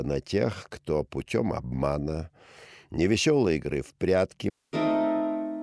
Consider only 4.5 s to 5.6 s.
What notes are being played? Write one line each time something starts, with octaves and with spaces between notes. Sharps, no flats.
A3 C4 D#4 A#4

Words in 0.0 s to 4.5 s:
на тех, кто путем обмана, невеселой игры в прятки,